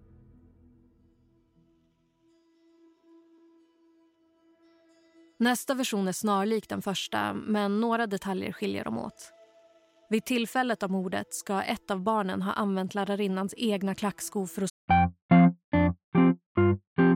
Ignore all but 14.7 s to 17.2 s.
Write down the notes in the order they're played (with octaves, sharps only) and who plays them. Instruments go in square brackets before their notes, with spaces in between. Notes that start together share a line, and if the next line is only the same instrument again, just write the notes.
[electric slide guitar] F2 G5
F3 C4 F5
F2 D4
F3 C4 G4
G2 F4
F3 C4 G4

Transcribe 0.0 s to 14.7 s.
Nästa version är snarlik den första, men några detaljer skiljer dem åt. Vid tillfället av mordet ska ett av barnen ha använt lärarinnans egna klackskor för att